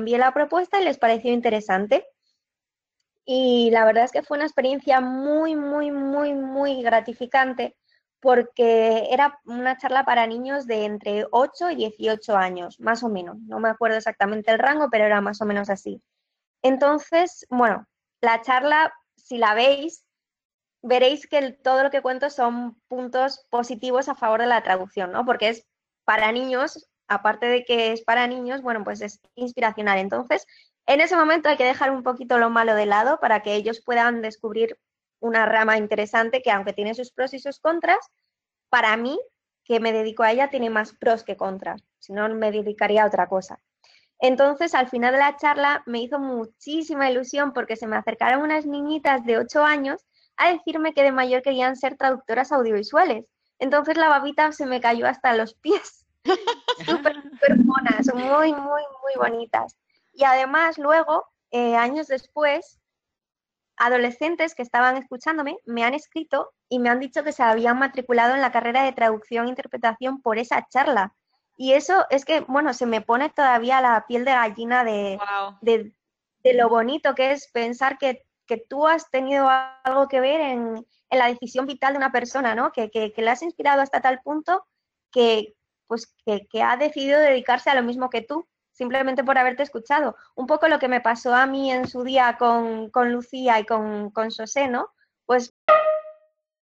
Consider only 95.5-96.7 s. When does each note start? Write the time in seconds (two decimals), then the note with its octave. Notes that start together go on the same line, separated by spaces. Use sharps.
95.69 D#5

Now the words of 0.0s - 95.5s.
envié la propuesta y les pareció interesante. Y la verdad es que fue una experiencia muy, muy, muy, muy gratificante porque era una charla para niños de entre 8 y 18 años, más o menos. No me acuerdo exactamente el rango, pero era más o menos así. Entonces, bueno, la charla, si la veis, veréis que todo lo que cuento son puntos positivos a favor de la traducción, ¿no? Porque es para niños, aparte de que es para niños, bueno, pues es inspiracional. Entonces, en ese momento hay que dejar un poquito lo malo de lado para que ellos puedan descubrir una rama interesante que aunque tiene sus pros y sus contras, para mí, que me dedico a ella, tiene más pros que contras. Si no, me dedicaría a otra cosa. Entonces, al final de la charla me hizo muchísima ilusión porque se me acercaron unas niñitas de 8 años a decirme que de mayor querían ser traductoras audiovisuales. Entonces la babita se me cayó hasta los pies. súper, súper monas, muy, muy, muy bonitas. Y además luego, eh, años después, adolescentes que estaban escuchándome me han escrito y me han dicho que se habían matriculado en la carrera de traducción e interpretación por esa charla. Y eso es que, bueno, se me pone todavía la piel de gallina de, de, de lo bonito que es pensar que que tú has tenido algo que ver en, la decisión vital de una persona, ¿no? Que, que, le has inspirado hasta tal punto que, pues, que, ha decidido dedicarse a lo mismo que tú, simplemente por haberte escuchado. Un poco lo que me pasó a mí en su día con, Lucía y con, con José, ¿no? Pues